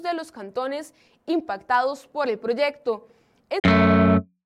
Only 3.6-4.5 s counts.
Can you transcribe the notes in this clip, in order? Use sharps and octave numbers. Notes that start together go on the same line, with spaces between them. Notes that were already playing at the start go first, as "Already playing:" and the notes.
F#2 A3